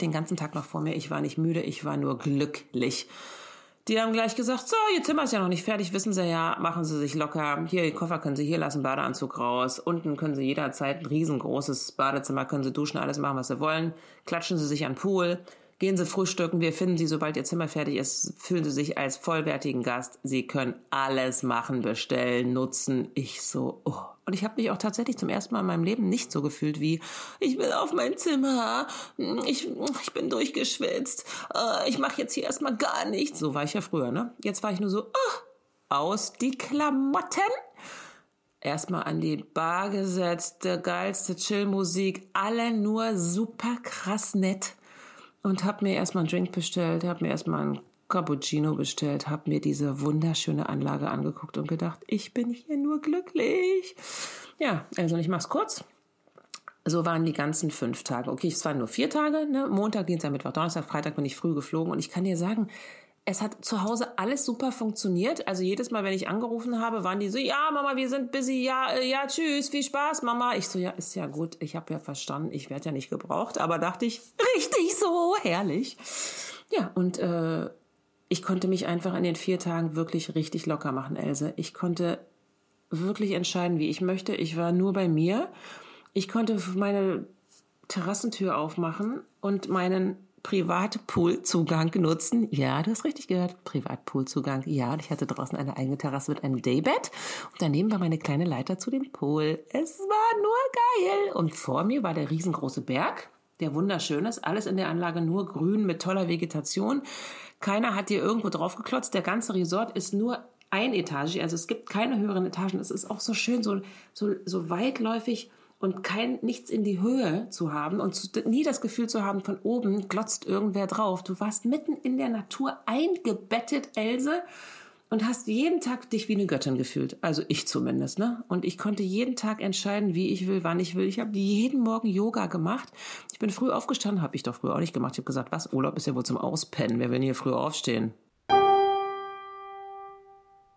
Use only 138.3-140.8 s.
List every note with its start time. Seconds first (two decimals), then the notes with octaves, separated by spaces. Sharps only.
138.50 G4 G5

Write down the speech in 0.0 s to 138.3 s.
den ganzen Tag noch vor mir. Ich war nicht müde, ich war nur glücklich. Die haben gleich gesagt, so, Ihr Zimmer ist ja noch nicht fertig, wissen Sie ja, machen Sie sich locker. Hier, den Koffer können Sie hier lassen, Badeanzug raus. Unten können Sie jederzeit ein riesengroßes Badezimmer, können Sie duschen, alles machen, was Sie wollen. Klatschen Sie sich an Pool. Gehen Sie frühstücken, wir finden Sie, sobald Ihr Zimmer fertig ist, fühlen Sie sich als vollwertigen Gast. Sie können alles machen, bestellen, nutzen. Ich so, oh. Und ich habe mich auch tatsächlich zum ersten Mal in meinem Leben nicht so gefühlt wie, ich will auf mein Zimmer, ich, ich bin durchgeschwitzt, äh, ich mache jetzt hier erstmal gar nichts. So war ich ja früher, ne? Jetzt war ich nur so, oh, aus die Klamotten erstmal an die Bar gesetzt, der geilste Chillmusik, alle nur super krass nett und habe mir erstmal einen Drink bestellt, habe mir erstmal einen Cappuccino bestellt, habe mir diese wunderschöne Anlage angeguckt und gedacht, ich bin hier nur glücklich. Ja, also ich mach's kurz. So waren die ganzen fünf Tage. Okay, es waren nur vier Tage, ne? Montag, Dienstag, Mittwoch, Donnerstag, Freitag bin ich früh geflogen und ich kann dir sagen, es hat zu Hause alles super funktioniert. Also jedes Mal, wenn ich angerufen habe, waren die so, ja, Mama, wir sind busy, ja, äh, ja, tschüss, viel Spaß, Mama. Ich so, ja, ist ja gut, ich habe ja verstanden, ich werde ja nicht gebraucht, aber dachte ich, richtig so, herrlich. Ja, und äh, ich konnte mich einfach in den vier Tagen wirklich richtig locker machen, Else. Ich konnte wirklich entscheiden, wie ich möchte. Ich war nur bei mir. Ich konnte meine Terrassentür aufmachen und meinen Privatpoolzugang nutzen. Ja, du hast richtig gehört. Privatpoolzugang. Ja, und ich hatte draußen eine eigene Terrasse mit einem Daybed. Und daneben war meine kleine Leiter zu dem Pool. Es war nur geil. Und vor mir war der riesengroße Berg, der wunderschön ist. Alles in der Anlage nur grün mit toller Vegetation. Keiner hat dir irgendwo draufgeklotzt. Der ganze Resort ist nur einetagig. Also es gibt keine höheren Etagen. Es ist auch so schön, so, so, so weitläufig und kein nichts in die Höhe zu haben und zu, nie das Gefühl zu haben, von oben glotzt irgendwer drauf. Du warst mitten in der Natur eingebettet, Else, und hast jeden Tag dich wie eine Göttin gefühlt. Also ich zumindest, ne? Und ich konnte jeden Tag entscheiden, wie ich will, wann ich will. Ich habe jeden Morgen Yoga gemacht. Ich bin früh aufgestanden, habe ich doch früher auch nicht gemacht. Ich habe gesagt, was Urlaub ist ja wohl zum Auspennen. Wer will hier früh aufstehen?